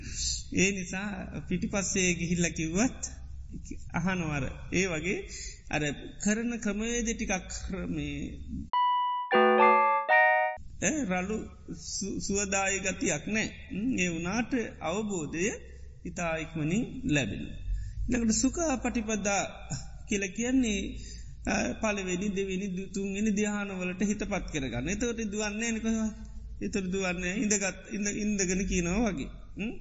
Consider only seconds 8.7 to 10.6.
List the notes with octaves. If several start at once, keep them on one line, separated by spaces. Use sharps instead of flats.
B5
A3 F#4 B4 G5 A6
C#5 A5 D6 C7
D#5 F#5 A#5 A#6 D7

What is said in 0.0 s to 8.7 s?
ඒ නිසා පිටි පස්සේ ගිහිල්ල කිව්වත් අහනවර. ඒ වගේ අර කරන ක්‍රමවේද ටිකක් ක්‍රමේ